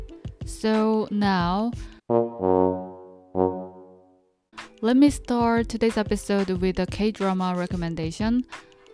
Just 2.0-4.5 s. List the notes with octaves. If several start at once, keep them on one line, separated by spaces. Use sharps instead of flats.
A#2
F#2
F#2